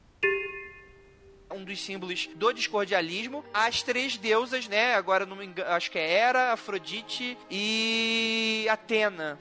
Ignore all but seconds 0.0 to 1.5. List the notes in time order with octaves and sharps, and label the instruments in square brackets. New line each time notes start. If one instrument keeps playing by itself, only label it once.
[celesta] G4 A6 C7 D#7 F7